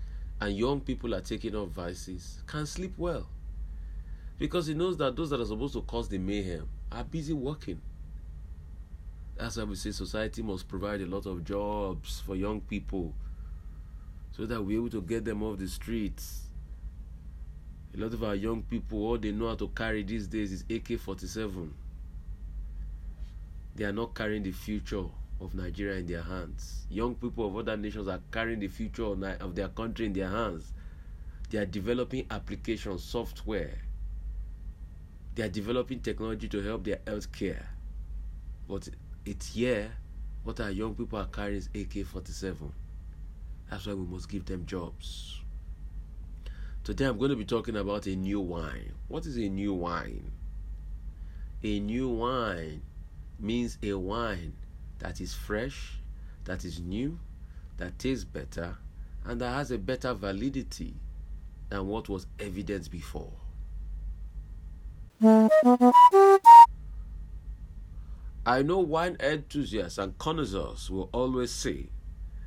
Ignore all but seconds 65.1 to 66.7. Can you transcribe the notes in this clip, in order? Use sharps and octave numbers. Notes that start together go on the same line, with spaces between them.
A3
D#5
B3
B3
B5
G4
A#5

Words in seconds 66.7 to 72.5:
I know wine enthusiasts and connoisseurs will always say